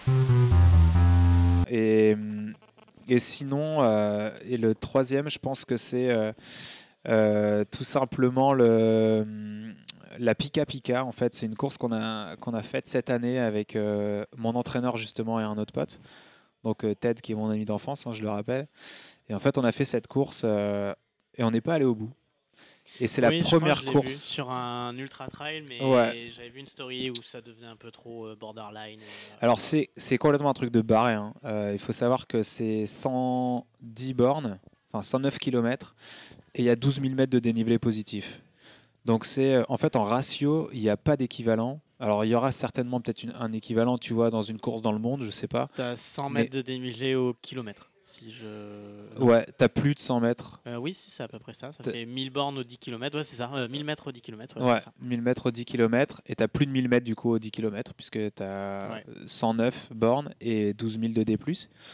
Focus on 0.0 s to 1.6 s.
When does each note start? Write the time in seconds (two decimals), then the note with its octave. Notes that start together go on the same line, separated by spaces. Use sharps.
0.07 C3
0.29 B2
0.51 F2
0.72 E2
0.95 F2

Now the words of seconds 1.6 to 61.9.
Et, hum, et sinon, euh, et le troisième, je pense que c'est euh, euh, tout simplement le la Pika Pika, en fait, c'est une course qu'on a, qu'on a faite cette année avec euh, mon entraîneur justement et un autre pote. Donc euh, Ted qui est mon ami d'enfance, hein, je le rappelle. Et en fait, on a fait cette course euh, et on n'est pas allé au bout. Et c'est la Oui, première l'ai vu course. sur un ultra trail, mais Ouais. j'avais vu une story où ça devenait un peu trop euh, borderline. euh, Alors c'est complètement un truc de barré. hein. Euh, il faut savoir que c'est 110 bornes, enfin 109 km, et il y a 12 000 mètres de dénivelé positif. Donc c'est en fait en ratio, il n'y a pas d'équivalent. Alors il y aura certainement peut-être un équivalent, tu vois, dans une course dans le monde, je sais pas. T'as 100 Mais- mètres de dénivelé au kilomètre. Si je. Ouais, t'as plus de 100 mètres. Euh, oui, si, c'est à peu près ça. Ça fait 1000 bornes au 10 km. Ouais, c'est ça. Euh, 1000 mètres au 10 km. Ouais, Ouais, c'est ça. 1000 mètres au 10 km, et t'as plus de 1000 mètres du coup au 10 km, puisque t'as Ouais. 109 bornes et 12 000 de D+.